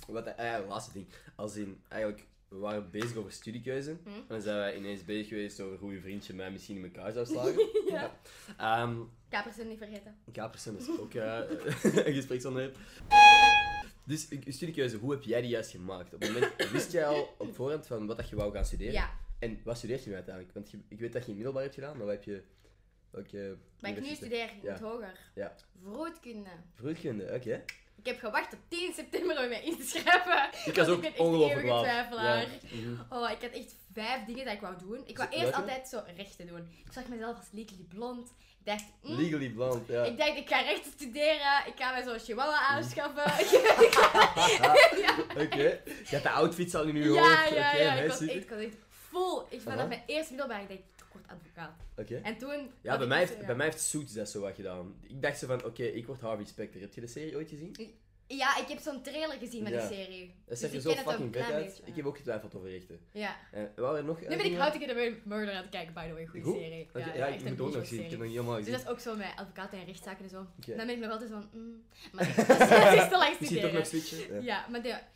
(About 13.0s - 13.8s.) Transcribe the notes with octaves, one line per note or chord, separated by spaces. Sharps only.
G#5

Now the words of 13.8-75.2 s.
Dus, studiekeuze, hoe heb jij die juist gemaakt? Op het moment, wist jij al op voorhand van wat dat je wou gaan studeren? Ja, En wat studeert je nu uiteindelijk? Want je, ik weet dat je in middelbaar hebt gedaan, maar wat heb je... Welke maar ik nu studeer in Ja. het hoger. Ja, Vroedkunde. vroegkunde, oké. Ik heb gewacht tot 10 september om mij in te schrijven. Ik was ook ben echt ongelooflijk twijfelaar. Ja. Mhm. Oh, ik had echt vijf dingen dat ik wou doen. Ik wou Welke? eerst altijd zo rechten doen. Ik zag mezelf als legally blond. Ik dacht, mm, Legally blonde, ja. ik dacht, ik ga rechten studeren. Ik ga mij zo'n chihuahua aanschaffen. ja, Oké. Je hebt de outfits al in je ja, hoofd. ja. Ja. nee, Ik, was echt, ik was echt vol. Ik vanaf Aha. mijn eerste middelbaar, ik dacht, ik word advocaat. Oké. En toen... Ja, bij ik mij, dus, heeft, ja. bij mij heeft Suits dat zo wat gedaan. Ik dacht zo van, oké, ik word Harvey Specter. Heb je de serie ooit gezien? Ja, ik heb zo'n trailer gezien met Ja. de serie. Dat Dus zegt er ik zo fucking vet uit. beetje, Ik heb ook getwijfeld over rechten. Ja. En waren er nog... Nu ben ik How to Get Away with Murder aan het kijken, by the way. Goede Goed? serie. Ja, ik moet ook nog zien. Ik heb nog niet helemaal Dus gezien. dat is ook zo met advocaten en rechtszaken en zo. Oké. Dan ben ik nog altijd zo van, mm. Maar ik was is te lang studeren. nog switchen? Ja. Ja, maar de,